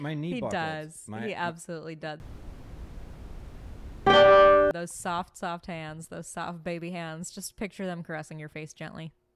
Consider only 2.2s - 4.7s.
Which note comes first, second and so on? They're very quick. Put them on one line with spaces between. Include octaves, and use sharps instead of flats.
G4 G5 D4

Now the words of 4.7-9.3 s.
Those soft, soft hands, those soft baby hands. Just picture them caressing your face gently.